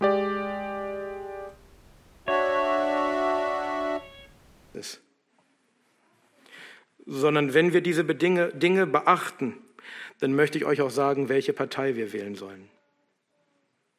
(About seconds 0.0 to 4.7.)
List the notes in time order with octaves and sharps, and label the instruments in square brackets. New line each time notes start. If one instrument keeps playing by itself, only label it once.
[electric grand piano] G#3 G4 D5
[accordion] D4 F#4 E5 [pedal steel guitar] C#5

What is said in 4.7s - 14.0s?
ist. Sondern wenn wir diese Dinge, beachten, dann möchte ich euch auch sagen, welche Partei wir wählen sollen.